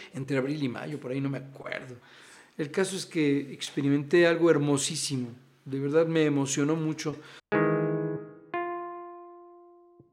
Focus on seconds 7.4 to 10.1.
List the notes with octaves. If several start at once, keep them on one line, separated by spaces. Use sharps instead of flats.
D#3 E3 G#3
F4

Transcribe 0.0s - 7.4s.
entre abril y mayo, por ahí no me acuerdo. El caso es que experimenté algo hermosísimo. De verdad me emocionó mucho